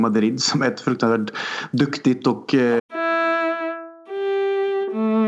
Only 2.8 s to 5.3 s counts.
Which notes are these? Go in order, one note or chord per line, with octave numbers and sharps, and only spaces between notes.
E4
G4
A3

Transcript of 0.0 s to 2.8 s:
Madrid som är ett fruktansvärt duktigt och roligt.